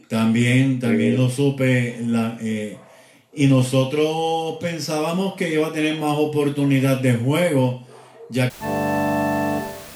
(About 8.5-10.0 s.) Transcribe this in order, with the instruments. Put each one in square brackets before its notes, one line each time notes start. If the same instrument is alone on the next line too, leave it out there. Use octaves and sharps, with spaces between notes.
[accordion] G2 D3 A3 A5